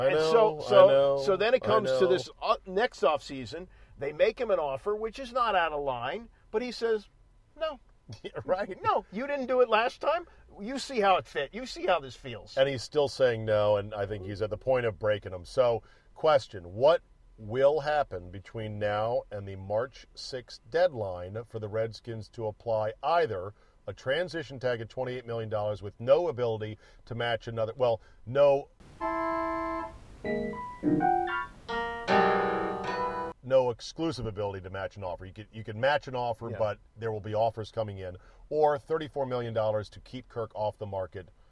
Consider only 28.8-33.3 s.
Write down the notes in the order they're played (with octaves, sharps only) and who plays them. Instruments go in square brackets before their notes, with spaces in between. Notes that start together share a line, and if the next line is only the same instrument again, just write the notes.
[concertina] E4 A5 C6
[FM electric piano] D#2 G#3 A#3 B6
B5
B2 D3 D#3 F3 F#3
F4 F#5 G5
B5 C#6 F6 G6 A6
[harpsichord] A#3
[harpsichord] F#2 B2 G3 [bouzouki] E3 G#3 C4
[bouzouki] E3 B4